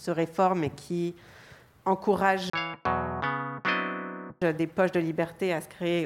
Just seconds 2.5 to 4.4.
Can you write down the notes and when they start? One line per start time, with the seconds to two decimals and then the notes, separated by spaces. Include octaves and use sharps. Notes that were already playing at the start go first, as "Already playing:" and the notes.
2.53 E3 C#5 F5
2.85 E2 B2 F#3
3.22 C#3 B3
3.65 F#3 B3 C4 D4 E4 D#5